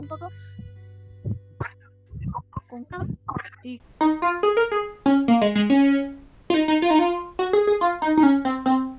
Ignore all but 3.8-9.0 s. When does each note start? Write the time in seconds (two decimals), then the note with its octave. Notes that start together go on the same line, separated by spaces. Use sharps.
4.01 D#4
4.22 F4
4.43 G#4
4.57 A#4
4.72 G#4
5.06 C#4
5.28 A#3
5.41 G#3
5.55 G#3
5.70 C#4
6.50 F4
6.54 D#4
6.68 D#4
6.82 F4
6.90 D#4
6.99 F4
7.39 F#4
7.53 G#4
7.67 G#4
7.81 F4
8.02 D#4
8.17 D#4
8.23 C#4
8.45 C4
8.66 C4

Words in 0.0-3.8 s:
un poco con y